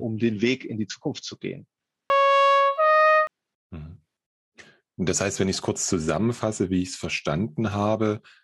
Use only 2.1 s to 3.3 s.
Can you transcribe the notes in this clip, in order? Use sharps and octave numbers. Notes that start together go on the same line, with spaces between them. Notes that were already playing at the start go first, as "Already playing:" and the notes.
Already playing: C#5
D#5